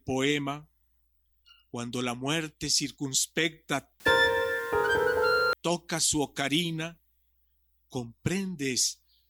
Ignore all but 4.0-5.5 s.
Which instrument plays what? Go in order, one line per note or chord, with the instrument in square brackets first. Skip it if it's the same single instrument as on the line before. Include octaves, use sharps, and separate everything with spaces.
[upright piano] A#4 C5 [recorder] A6
[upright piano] G#4 A#4
[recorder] F#6
G6
[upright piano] A4 B4
[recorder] F#6
[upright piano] A4 B4
[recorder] F6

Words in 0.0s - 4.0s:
poema, cuando la muerte circunspecta